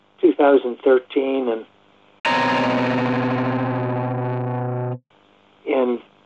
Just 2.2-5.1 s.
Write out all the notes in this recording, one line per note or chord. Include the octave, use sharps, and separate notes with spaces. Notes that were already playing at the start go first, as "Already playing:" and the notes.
B2 C4 C#5 D#5 A#5